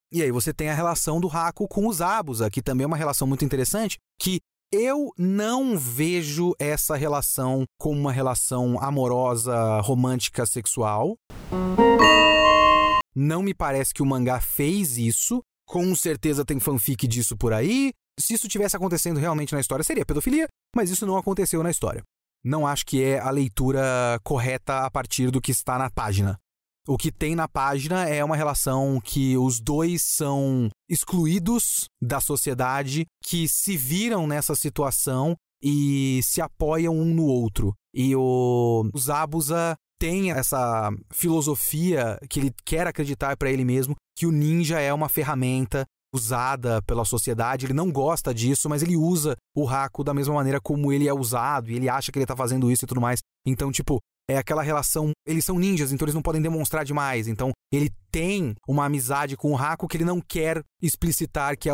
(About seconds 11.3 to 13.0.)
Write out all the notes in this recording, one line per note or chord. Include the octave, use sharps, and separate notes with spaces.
F#3
A#3 C4 A#5
D#4 A4 D#5 B5 C#6 A#6 F7
C6